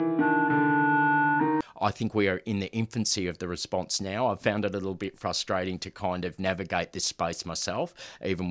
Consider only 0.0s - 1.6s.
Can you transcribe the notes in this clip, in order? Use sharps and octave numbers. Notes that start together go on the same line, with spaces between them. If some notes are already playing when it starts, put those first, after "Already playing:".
Already playing: D#3 E3
D#3 D4
D3 D4
D#3 D#4